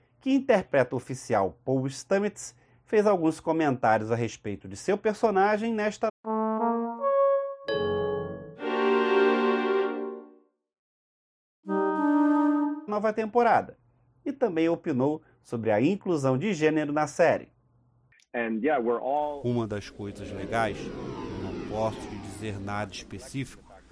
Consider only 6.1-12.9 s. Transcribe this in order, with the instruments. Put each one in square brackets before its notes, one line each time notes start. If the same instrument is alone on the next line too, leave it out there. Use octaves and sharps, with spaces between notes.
[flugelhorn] A3
A#3
C#5
[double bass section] F#1 D#3 E3 [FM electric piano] E4 A4 [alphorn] G#4 [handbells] C#5
[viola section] A#3 D4 F#4 G4 A#4 C5
[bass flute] G3 [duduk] D#4
[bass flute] D4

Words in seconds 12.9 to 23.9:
nova temporada e também opinou sobre a inclusão de gênero na série. Uma das coisas legais posso dizer nada específico,